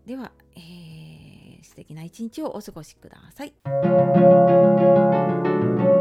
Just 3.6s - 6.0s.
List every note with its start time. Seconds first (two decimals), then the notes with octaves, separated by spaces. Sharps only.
3.65 C#3
3.82 F3 G#3 C#4 F4
3.98 C#3
4.14 F3 G#3 C#4 F4
4.30 G#3
4.47 C#4 F4 G#4
4.63 G#3
4.77 C#4 F4 G#4
4.96 G#3
5.12 D4 F#4 A4
5.29 G#3
5.45 D4 F#4 A4
5.61 B2
5.77 F#3 C#4 F#4 A4